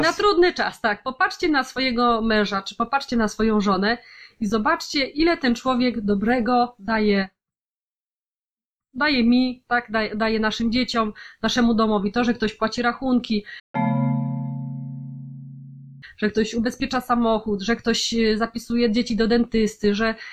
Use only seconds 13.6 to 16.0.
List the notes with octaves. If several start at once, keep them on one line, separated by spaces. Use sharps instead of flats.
C#3 F3 A3 B3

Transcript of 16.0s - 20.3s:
że ktoś ubezpiecza samochód, że ktoś e, zapisuje dzieci do dentysty, że,